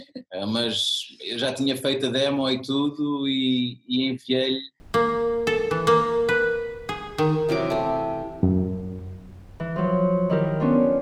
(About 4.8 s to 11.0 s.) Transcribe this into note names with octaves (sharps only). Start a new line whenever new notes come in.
A#3
A4
E3
A#3
B4
G#4
D#3
C3 E3 F#3 D6
A3 C4
F#2
E3
F3 F#3
D#3 E4 G4 A#4
B3 C#4 D4 F4